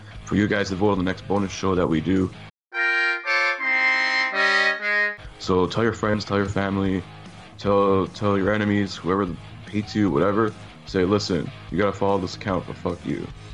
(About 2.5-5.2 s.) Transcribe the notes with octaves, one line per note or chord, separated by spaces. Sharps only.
F4 A#4 G5
F4 A4 C5 C#5 A5 D6
C4 D#4 E4 C6
G3 C#4 D#5
G#3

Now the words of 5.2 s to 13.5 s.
So tell your friends, tell your family, tell tell your enemies, whoever hates you, whatever. Say, listen, you gotta follow this account, or fuck you.